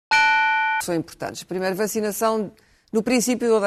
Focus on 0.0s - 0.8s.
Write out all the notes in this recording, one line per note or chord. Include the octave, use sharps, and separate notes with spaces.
A5 F#6 A#6 D7 G7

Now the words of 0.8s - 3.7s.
são importantes. Primeiro, vacinação. No princípio, toda